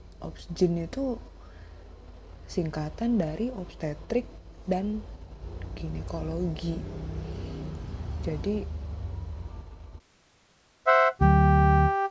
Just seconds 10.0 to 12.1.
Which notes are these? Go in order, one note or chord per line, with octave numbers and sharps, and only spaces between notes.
C5 E5 F#5
D2 F#3 G4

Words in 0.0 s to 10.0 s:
obsgyn itu singkatan dari obstetrik dan ginekologi. Jadi